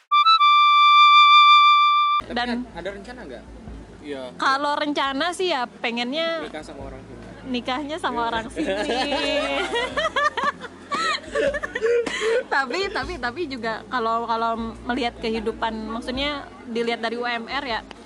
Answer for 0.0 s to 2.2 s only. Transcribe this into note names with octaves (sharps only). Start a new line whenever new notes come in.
D6
E6
D6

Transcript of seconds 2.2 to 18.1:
Tapi dan ada rencana nggak iya. Kalau rencana sih ya pengennya nikah sama orang sini? nikahnya sama orang sini tapi tapi tapi juga kalau kalau melihat kehidupan maksudnya dilihat dari UMR ya